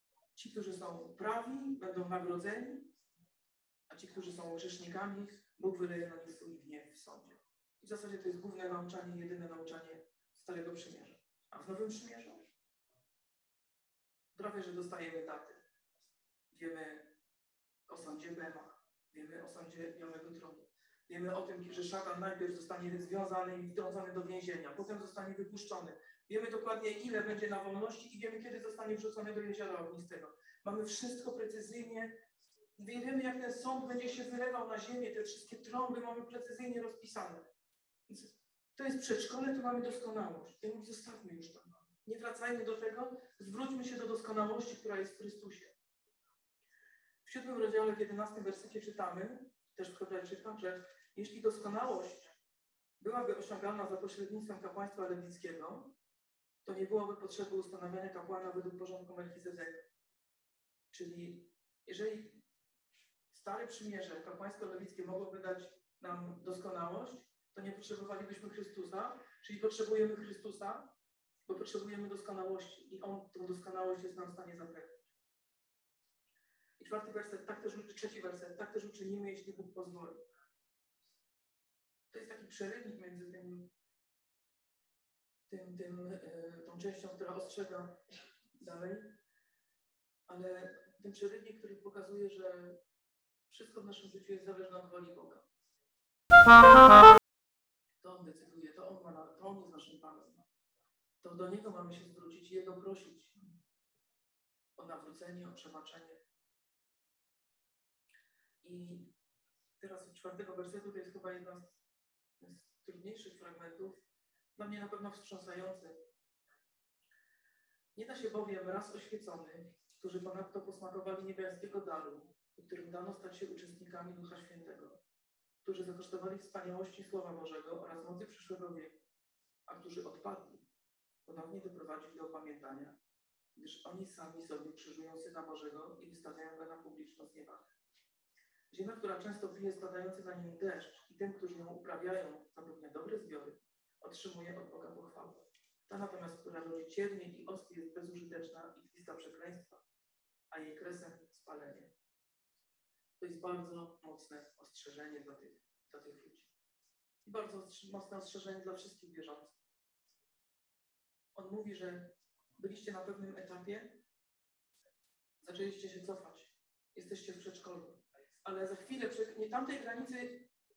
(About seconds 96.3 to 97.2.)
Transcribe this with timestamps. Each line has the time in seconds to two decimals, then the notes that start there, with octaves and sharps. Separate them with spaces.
96.32 F5
96.47 A#3
96.63 C5
96.75 C4
96.89 G#3
97.02 A4